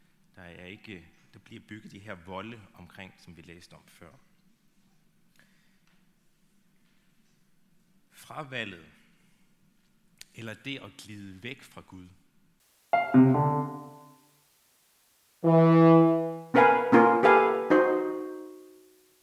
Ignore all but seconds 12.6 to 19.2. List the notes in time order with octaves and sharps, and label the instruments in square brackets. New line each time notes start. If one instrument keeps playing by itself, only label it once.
[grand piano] F5
C3
D3
[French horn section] E3
[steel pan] B3 C#4 A#4 B4 F5 G#5
A#3 C#4 F4 A#4
G4 A4 B4 F5 G#5
D#4 F#4 C5 D#5